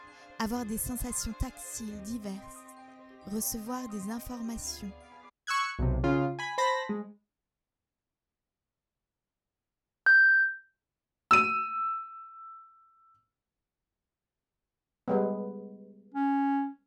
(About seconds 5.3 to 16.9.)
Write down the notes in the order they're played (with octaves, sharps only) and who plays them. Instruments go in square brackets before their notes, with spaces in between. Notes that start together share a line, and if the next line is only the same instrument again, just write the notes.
[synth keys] C#6 E6 F#6 G#6
B1 C3
C#3 F4
G#5 B5
C5 A5 B5 A#6
G#3
[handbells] G6
[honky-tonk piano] E6 D#7
[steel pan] G3 G#3 B3
[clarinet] C#4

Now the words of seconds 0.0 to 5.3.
avoir des sensations tactiles diverses, recevoir des informations,